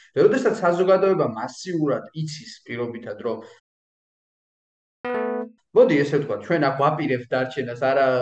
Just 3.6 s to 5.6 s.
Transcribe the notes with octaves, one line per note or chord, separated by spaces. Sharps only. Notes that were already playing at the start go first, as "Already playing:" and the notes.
A3 B3 B4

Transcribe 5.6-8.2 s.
მოდი ესე ვთქვა ჩვენ აქ ვაპირებთ დარჩენას არა